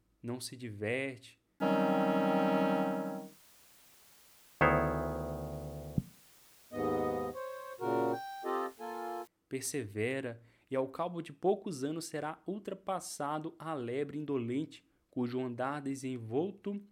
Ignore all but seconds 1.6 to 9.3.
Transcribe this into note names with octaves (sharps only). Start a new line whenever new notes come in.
D#3 F#3 G3 C4 C#4
D2 D#3 B3 E4 C5 C#5
D#2 G#2 B3 D#5
C5 C#5
A#2 C#3 F#4 A#4
G5
C4 F4 G4 A4 D#5
A#3 F4 A4 G#5